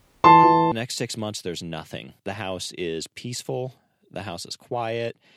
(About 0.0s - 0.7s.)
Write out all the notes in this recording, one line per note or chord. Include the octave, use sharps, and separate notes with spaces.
E3 A5 C6
E3